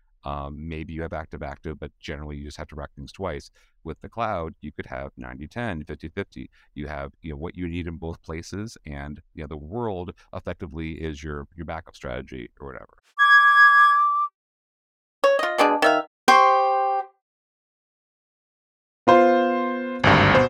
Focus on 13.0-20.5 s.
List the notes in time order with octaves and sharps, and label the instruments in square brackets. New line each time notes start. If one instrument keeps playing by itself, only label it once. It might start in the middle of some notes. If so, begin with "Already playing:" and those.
[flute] D6 [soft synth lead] G#6
[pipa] C#5
F4 D#5
B2 G#3 D4 G#4
D#3 E5 F5
[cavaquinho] G4 C5 C6 C#6
[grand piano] B3 F4 C5
[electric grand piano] G#1 D2 G2
B2 C5